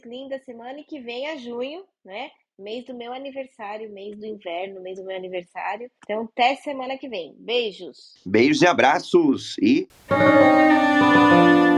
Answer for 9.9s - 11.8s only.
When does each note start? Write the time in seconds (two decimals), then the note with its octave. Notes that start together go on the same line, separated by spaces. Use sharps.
10.11 C#4 D#4
10.20 D4
10.26 C#4
10.41 C4
10.70 D4
11.01 B3
11.15 B3
11.31 F3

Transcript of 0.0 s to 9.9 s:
Linda semana e que venha junho, né? Mês do meu aniversário, mês do inverno, mês do meu aniversário. Então, até semana que vem. Beijos. Beijos e abraços. E